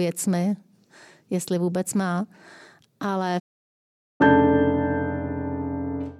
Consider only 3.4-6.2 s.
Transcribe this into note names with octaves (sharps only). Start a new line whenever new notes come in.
F1 C#3 D4 A4 A5 G6